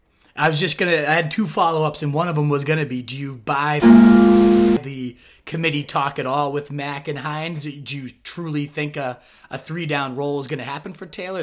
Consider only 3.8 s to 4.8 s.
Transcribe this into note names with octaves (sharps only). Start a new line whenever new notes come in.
G#3 A#3 F4